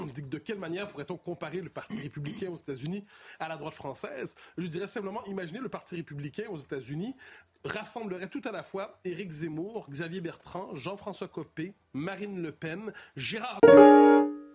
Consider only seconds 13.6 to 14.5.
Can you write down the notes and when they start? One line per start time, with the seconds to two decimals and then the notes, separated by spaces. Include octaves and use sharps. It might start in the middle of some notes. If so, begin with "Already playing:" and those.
13.63 A#4
13.68 C#5
13.72 D4
13.77 G#4